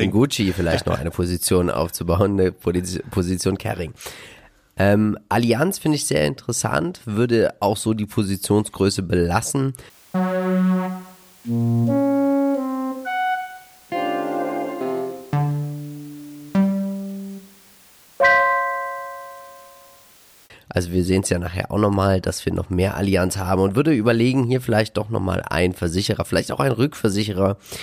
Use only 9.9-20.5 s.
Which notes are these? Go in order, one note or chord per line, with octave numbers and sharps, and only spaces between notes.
F#3
A#2
C#4
C4
F#5
D#3 A3 C#4 D4 F4 G4 C5
E2 C3 F3
D3
G3
C#5 F5 C6 G6 B6